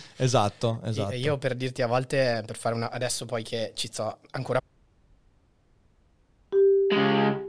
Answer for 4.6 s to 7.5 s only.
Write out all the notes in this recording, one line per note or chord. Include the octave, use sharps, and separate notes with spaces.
G4
C#3 G#3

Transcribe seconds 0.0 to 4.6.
Esatto, E- esatto. E io per dirti a volte, per fare una, adesso poi che ci sto ancora